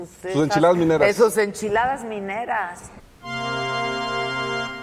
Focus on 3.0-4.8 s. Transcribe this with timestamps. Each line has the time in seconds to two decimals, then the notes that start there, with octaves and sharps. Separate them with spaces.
3.22 C3 A#3 F5 C6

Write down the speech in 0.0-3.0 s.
Sus, enchiladas mineras. eh, sus enchiladas mineras.